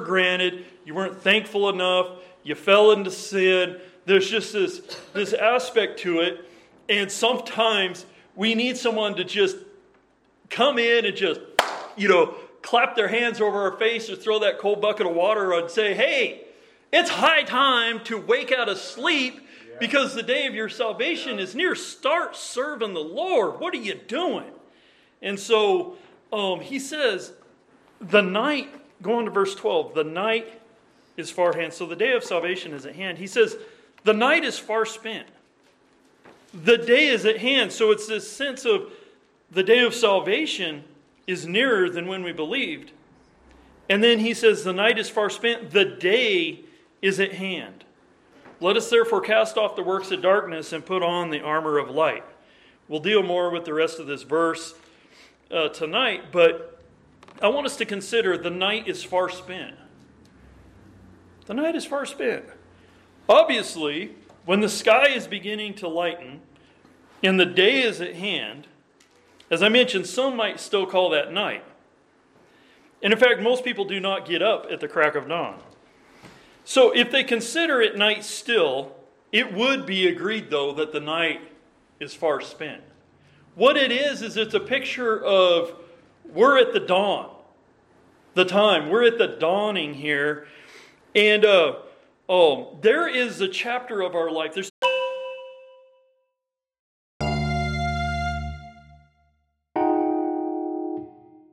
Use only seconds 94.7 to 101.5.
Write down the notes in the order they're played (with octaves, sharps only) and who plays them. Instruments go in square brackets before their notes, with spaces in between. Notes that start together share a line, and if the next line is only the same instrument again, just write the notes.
[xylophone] C5 B5 E7
[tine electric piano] D2 [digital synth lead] F5
[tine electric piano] D#4 F4 G#4 F#5 G5